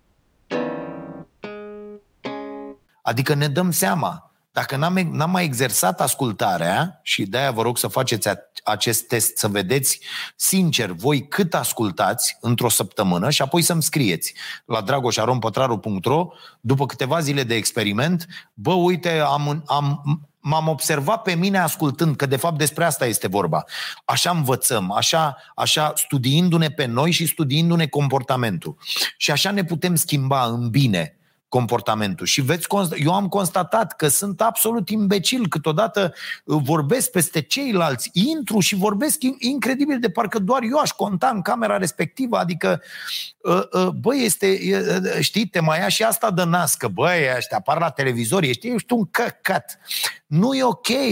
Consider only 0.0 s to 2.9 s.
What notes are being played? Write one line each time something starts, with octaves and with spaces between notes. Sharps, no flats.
F2 D#3 E3 G3 B3 C#4
G#3
G#3 C#4